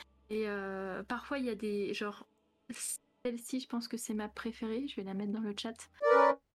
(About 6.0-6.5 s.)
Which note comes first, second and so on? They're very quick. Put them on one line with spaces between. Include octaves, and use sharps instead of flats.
D5 A#4 B4 C#4